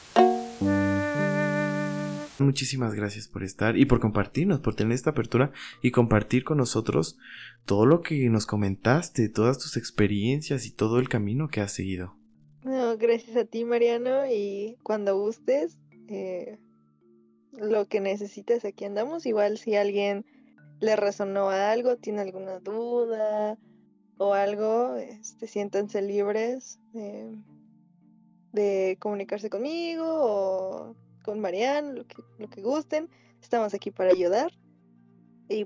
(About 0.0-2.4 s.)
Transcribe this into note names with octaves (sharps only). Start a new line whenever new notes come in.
A#3 F#4
G2 D4
D3 G3